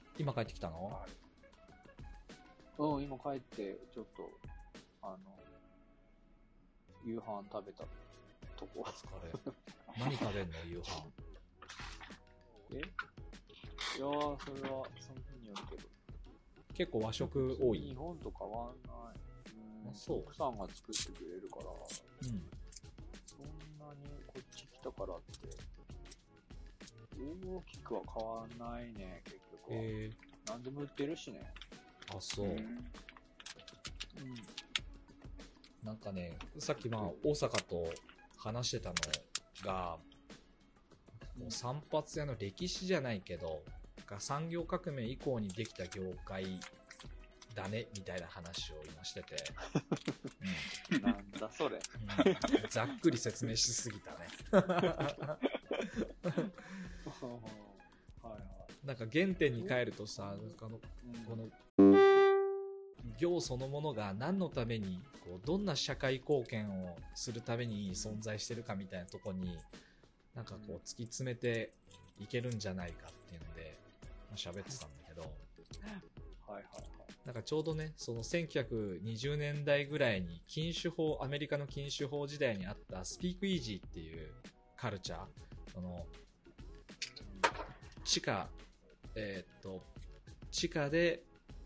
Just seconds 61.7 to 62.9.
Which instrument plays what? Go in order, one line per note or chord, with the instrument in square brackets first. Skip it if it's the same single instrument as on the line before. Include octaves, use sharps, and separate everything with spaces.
[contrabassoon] G2
[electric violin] G4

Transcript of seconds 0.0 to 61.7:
今帰ってきたの？はい。うん、今帰って、ちょっと、あの、夕飯食べたとこ。疲れ。何食べんの夕飯。え？いやー、それは、その日によるけど。結構和食多い。日本と変わんない。うそう奥さんが作ってくれるから、うん。そんなにこっち来たからって、大きくは変わんないね、結局は。え何でも売ってるしね。ー、あ、そう。うんうん。なんかね、さっきまあ、大阪と話してたのが、もう散髪屋の歴史じゃないけど、が産業革命以降にできた業界だね、みたいな話を今してて、なんだそれ。うんうんざっくり説明しすぎたね。はいはなんか原点に帰るとさ、あのい。この